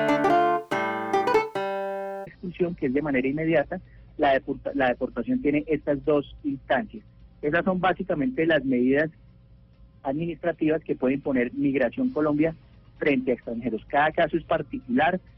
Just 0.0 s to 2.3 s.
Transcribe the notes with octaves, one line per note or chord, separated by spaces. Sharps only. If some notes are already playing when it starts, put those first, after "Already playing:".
Already playing: D3 A3
D4
G4
F4
A2 G3
G4
B4
A4
G3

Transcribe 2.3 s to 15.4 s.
expulsión, que es de manera inmediata, la, la deportación tiene estas dos instancias. Esas son básicamente las medidas administrativas que puede imponer Migración Colombia frente a extranjeros. Cada caso es particular,